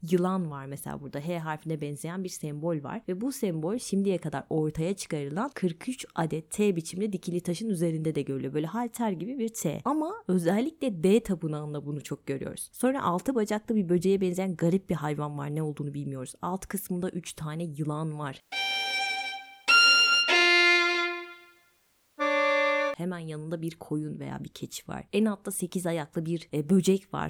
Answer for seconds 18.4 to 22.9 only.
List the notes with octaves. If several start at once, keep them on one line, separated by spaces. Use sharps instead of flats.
G5
F6
F4
D4 C#5 D6